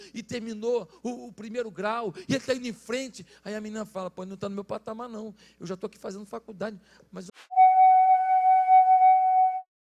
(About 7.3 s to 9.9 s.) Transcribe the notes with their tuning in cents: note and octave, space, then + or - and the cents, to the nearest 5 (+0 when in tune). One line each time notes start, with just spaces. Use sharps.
F#5 +20